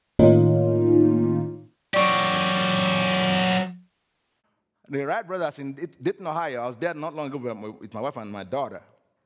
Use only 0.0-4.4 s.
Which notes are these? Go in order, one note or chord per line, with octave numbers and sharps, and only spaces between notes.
A2 D#3 A#3 C#4 D#4 F4
F#3 G4 D5 C#6 D7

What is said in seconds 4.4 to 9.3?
the Wright brothers in Dayton, Ohio, I was there not long ago with my wife and my daughter.